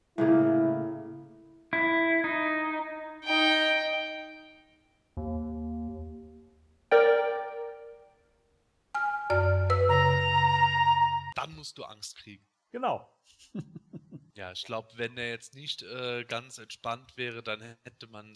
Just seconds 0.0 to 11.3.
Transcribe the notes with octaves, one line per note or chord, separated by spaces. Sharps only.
A2 C#3 A#3 E4
E4
D#4
D#4 G5
D#2
A#4 D5 G5
G#5 F6
F#2 D5 F6
B4 E6
C#3 A#5